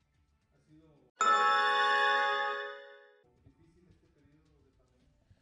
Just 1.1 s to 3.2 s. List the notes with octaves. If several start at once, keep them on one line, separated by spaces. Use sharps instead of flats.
G#4 B4 C#5 E6 F#6 A6 A#6